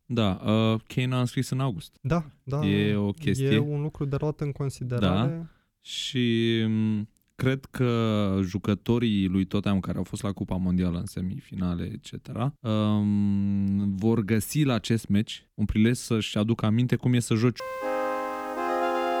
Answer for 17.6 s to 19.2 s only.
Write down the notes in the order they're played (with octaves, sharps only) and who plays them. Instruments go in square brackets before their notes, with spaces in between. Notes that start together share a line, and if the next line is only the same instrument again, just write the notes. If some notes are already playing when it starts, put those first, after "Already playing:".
Already playing: [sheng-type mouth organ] C5
C4 D#4 G#4
C4 F4 G#4 C5
D#5
F5
F5